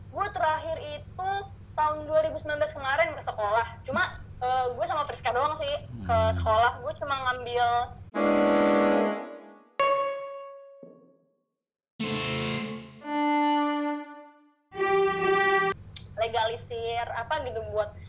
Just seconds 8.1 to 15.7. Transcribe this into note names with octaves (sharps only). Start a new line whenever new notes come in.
G#3 A#3 B3 C#4 D4 E4
C#5
A3 C5
D4
G4
G4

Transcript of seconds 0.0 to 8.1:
gue terakhir itu tahun 2019 kemarin ke sekolah cuma eh, gue sama Friska doang sih ke Hmm. sekolah gue cuma ngambil